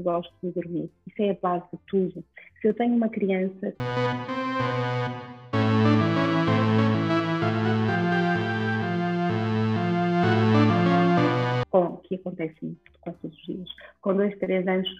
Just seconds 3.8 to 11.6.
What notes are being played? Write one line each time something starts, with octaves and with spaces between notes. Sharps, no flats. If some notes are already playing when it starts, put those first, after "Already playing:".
Already playing: B2
B3
C4
B2
A2 C#4
D4
E3
C#4
A2 C4
C#4
E3
E4
A2 F4
F#4
F3 G4
G4
A2
F3
A2
F3
A2 F#4
D4
F3
C#4
B2 D4